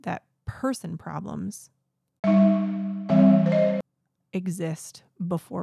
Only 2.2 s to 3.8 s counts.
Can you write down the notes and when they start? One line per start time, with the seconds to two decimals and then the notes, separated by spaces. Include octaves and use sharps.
2.24 G3 D#4 E5
3.09 E3 G3 C4 E5
3.46 C5
3.52 D#5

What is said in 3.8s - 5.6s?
exist before